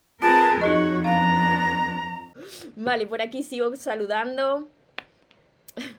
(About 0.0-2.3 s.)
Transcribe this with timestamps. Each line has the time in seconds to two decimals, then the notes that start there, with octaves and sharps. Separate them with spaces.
0.22 C4 F4 G#4 A#4 B4 A5
0.61 F2 D#4 F#4 G#4 C#5 D#5 C#6
1.04 B3 D4 F5 A#5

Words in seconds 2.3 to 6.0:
Vale, por aquí sigo saludando.